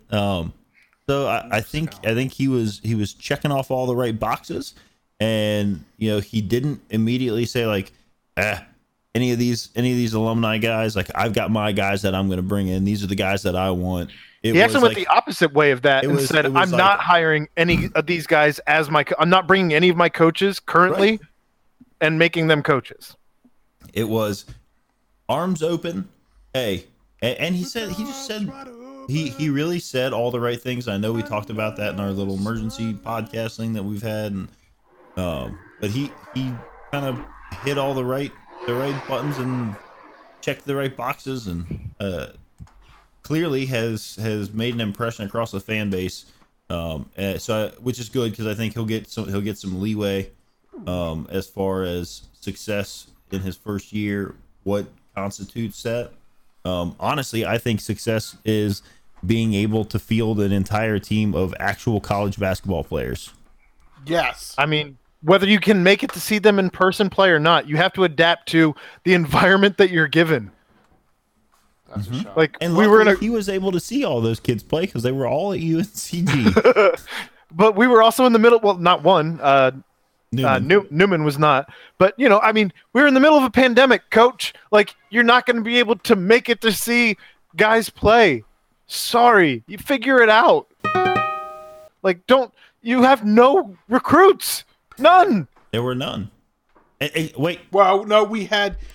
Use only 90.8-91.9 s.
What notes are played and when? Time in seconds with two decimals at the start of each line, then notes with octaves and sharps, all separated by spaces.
90.84 D#5
90.95 F#4
91.05 G5
91.16 D#5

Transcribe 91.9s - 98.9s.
Like, don't you have no recruits? None. there were none. Eh, eh, wait, Well, no, we had